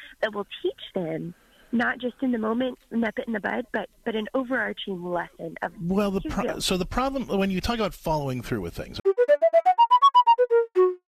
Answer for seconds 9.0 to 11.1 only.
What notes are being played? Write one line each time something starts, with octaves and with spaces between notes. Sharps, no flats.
G4
B4
D5
E5
E5
F#5
A#5
B5
C#6
B5
A#5
B4
A#4
F#4